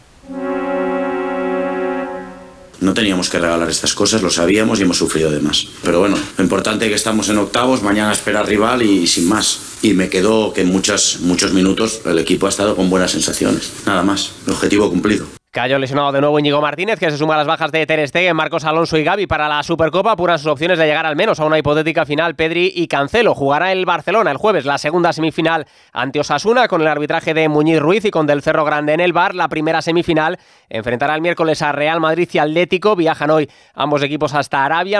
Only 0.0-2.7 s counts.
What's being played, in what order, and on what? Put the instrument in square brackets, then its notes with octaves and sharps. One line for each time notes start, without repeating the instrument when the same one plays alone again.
[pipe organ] F#3 C4 C#4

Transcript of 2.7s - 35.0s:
No teníamos que regalar estas cosas, lo sabíamos y hemos sufrido de más. Pero bueno, lo importante es que estamos en octavos, mañana espera rival y sin más. Y me quedó que en muchos, muchos minutos el equipo ha estado con buenas sensaciones. Nada más, objetivo cumplido. Cayó lesionado de nuevo Íñigo Martínez, que se suma a las bajas de Ter Stegen, Marcos Alonso y Gaby para la Supercopa. Apuran sus opciones de llegar al menos a una hipotética final. Pedri y Cancelo jugará el Barcelona el jueves, la segunda semifinal ante Osasuna, con el arbitraje de Muñiz Ruiz y con Del Cerro Grande en el bar. La primera semifinal enfrentará el miércoles a Real Madrid y Atlético. Viajan hoy ambos equipos hasta Arabia.